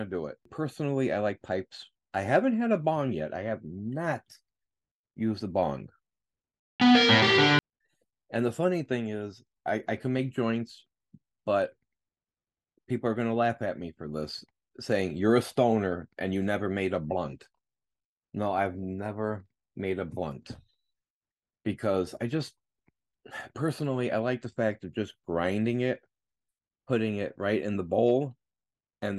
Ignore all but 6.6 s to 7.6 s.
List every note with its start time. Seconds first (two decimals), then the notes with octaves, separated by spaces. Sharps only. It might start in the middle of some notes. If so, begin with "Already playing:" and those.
6.81 B3
6.95 A#4
7.09 A2
7.22 G4
7.38 D3